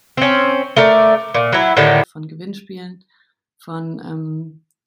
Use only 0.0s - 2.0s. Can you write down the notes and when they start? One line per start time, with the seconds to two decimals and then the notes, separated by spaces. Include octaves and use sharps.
0.17 C4 C#4
0.77 A3 A#4 D5
1.35 A#2
1.53 F#3 E4
1.77 A2 D3 D#3 G4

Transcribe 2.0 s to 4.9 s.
von Gewinnspielen, von ähm,